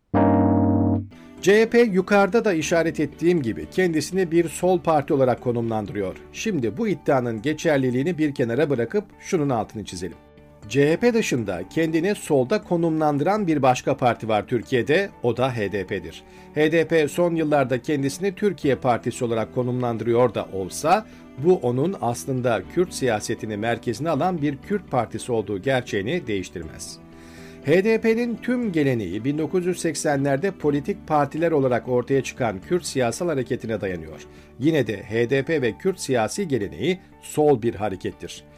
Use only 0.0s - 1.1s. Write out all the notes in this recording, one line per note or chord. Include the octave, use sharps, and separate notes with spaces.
G2 A#3 C#4 D#4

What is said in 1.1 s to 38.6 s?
CHP yukarıda da işaret ettiğim gibi kendisini bir sol parti olarak konumlandırıyor. Şimdi bu iddianın geçerliliğini bir kenara bırakıp şunun altını çizelim. CHP dışında kendini solda konumlandıran bir başka parti var Türkiye'de, o da HDP'dir. HDP son yıllarda kendisini Türkiye Partisi olarak konumlandırıyor da olsa, bu onun aslında Kürt siyasetini merkezine alan bir Kürt partisi olduğu gerçeğini değiştirmez. HDP'nin tüm geleneği 1980'lerde politik partiler olarak ortaya çıkan Kürt siyasal hareketine dayanıyor. Yine de HDP ve Kürt siyasi geleneği sol bir harekettir.